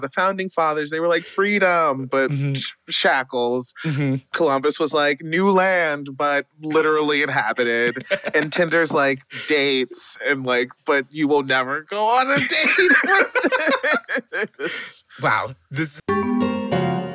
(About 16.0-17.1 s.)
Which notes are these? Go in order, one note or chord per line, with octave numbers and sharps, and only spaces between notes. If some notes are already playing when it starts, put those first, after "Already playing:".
G#3 G4 C#6 A6
B3
A#4 C5
C#3 F3 F#4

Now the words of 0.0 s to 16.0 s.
the founding fathers, they were like freedom, but Mhm. sh- shackles. Mhm. Columbus was like new land, but literally inhabited. and Tinder's like dates and like, but you will never go on a date. Wow, this